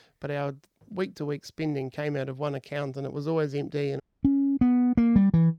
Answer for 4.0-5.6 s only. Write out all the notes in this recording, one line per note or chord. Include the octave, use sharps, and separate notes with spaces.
C#4
B3
A#3
G3
E3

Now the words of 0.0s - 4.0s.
But our week to week spending came out of one account and it was always empty and